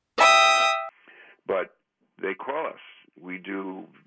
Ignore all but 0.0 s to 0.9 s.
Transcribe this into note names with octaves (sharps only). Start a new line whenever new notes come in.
E5 G5 D#6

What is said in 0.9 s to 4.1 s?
But they call us. We do